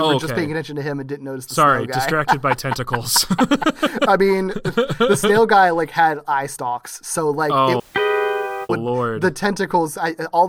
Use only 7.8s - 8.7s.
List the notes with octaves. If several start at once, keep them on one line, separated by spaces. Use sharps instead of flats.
G4 G#4 B4 D#5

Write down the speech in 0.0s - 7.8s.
were just paying attention to him and didn't notice the Sorry, snail guy. distracted by tentacles. I mean, the snail guy like had eye stalks, so like it Oh,